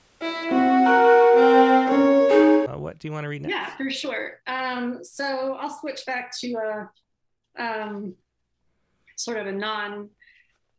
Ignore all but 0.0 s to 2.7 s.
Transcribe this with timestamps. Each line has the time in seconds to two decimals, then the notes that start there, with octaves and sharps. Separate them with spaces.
0.21 E4
0.51 C4 F#4
0.86 A#4 A#5 F#6
1.36 C4
1.89 C#4 A#4 C#5
2.31 D#4 G#4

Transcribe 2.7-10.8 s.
Uh, what do you want to read next? Yeah, for sure. Um, so I'll switch back to a um, sort of a non